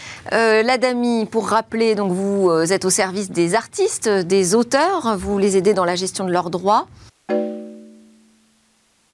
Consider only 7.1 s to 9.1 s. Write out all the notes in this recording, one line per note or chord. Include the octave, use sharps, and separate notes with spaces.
A3 D#4 F#4 B4 D5